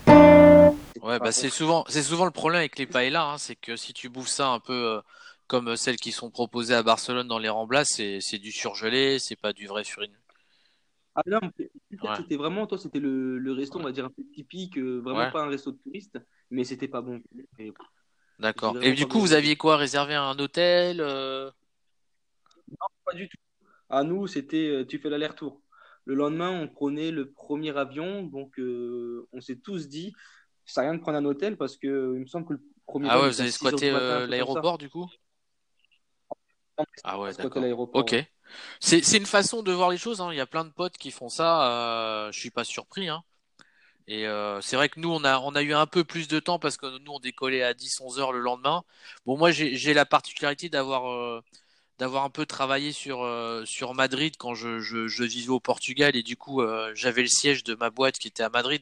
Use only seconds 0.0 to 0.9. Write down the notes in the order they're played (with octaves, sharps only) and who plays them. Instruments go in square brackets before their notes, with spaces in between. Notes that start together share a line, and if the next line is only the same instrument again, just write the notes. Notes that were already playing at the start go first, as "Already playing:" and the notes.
[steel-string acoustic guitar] F2 D4